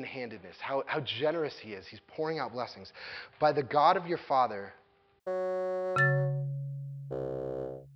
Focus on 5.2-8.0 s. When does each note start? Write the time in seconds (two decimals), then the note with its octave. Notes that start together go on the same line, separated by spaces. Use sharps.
5.27 F#3
5.96 C#3 A6
7.11 C2